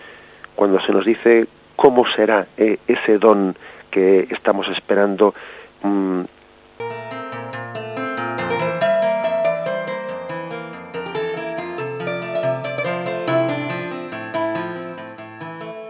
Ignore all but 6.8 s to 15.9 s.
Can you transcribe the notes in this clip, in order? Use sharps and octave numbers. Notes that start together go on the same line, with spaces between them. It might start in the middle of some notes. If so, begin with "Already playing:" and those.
Already playing: A#2 A#4
A3
C4
A#2
A#2
A3
C4
A#2
F2 C5
A#4
E3 C5
G3 E5
A#3
F2 E5
E3 D5
G3 C5
A#3 C5
F2
E3
A#3
F2
F2 A#4
G4
E3 A4
A#3 E4
F2 F4
C3 A4
F3
D5
A3
E5
C3
C3 D5
D5
F3 C5
A3 C5
C3 E4
A2 D4
F3
C4
A2
A2 E4
F3
C4
A2
A2
E3
A3